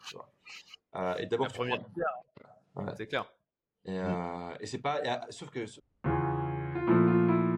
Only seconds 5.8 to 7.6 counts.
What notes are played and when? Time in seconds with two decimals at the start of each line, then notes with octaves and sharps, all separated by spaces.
6.04 E2 C#3 E3 F4
6.75 F4
6.87 A#2 F3 A3 E4
7.08 F4
7.28 E4